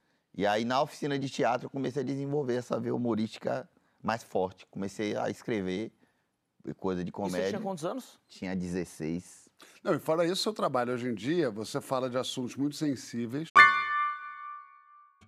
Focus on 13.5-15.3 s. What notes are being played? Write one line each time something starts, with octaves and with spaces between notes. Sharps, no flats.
C#6 D6 F#6 A6 C7